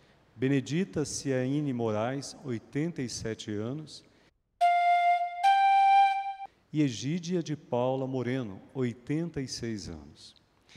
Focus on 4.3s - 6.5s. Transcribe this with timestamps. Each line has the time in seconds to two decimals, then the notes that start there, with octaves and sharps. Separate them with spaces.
4.61 F5
5.44 G5